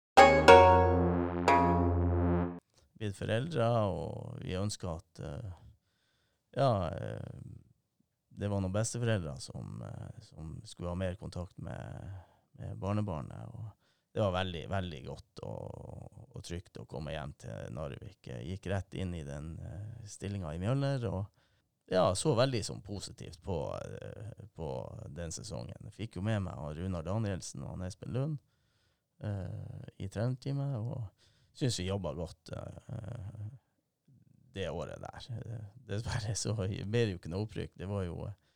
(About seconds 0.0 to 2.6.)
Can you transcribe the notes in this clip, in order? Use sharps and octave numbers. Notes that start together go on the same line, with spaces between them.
D#2 C4 G#4 C#5
F2 F#4 A#4 C#5
C#3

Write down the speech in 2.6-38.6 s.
blitt foreldre, og vi ønska at Ja, det var noen besteforeldre som, som skulle ha mer kontakt med, med barnebarnet. og det var veldig, veldig godt og, og trygt å komme hjem til Narvik. Jeg gikk rett inn i den uh, stillinga i Mjølner og ja, så veldig som positivt på, uh, på den sesongen. Jeg fikk jo med meg han Runar Danielsen og han Espen Lund uh, i trenerteamet, og syns vi jobba godt uh, det året der. Dessverre så ble det jo ikke noe opprykk. Det var jo